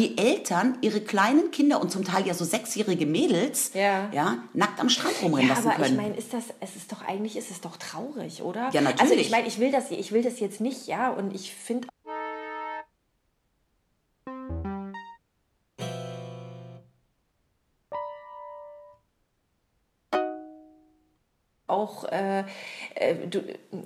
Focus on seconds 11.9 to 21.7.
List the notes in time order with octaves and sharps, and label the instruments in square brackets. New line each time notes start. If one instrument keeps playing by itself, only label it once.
[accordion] D#4 A4
[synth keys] C4
E2
G3
A#5
[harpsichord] B2 F3 G4 E5
[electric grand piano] D5 A#5 B5
[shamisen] D#4 F#4 D#5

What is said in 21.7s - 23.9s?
auch, äh, äh, du,